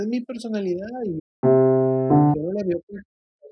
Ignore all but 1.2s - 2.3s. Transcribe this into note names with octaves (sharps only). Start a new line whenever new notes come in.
C3
D3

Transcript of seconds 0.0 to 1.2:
es mi personalidad y